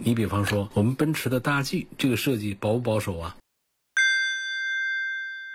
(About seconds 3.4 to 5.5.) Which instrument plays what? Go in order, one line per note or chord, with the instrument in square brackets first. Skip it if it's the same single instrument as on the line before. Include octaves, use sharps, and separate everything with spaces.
[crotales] G6 C7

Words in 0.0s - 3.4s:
你比方说，我们奔驰的大 G 这个设计保不保守啊？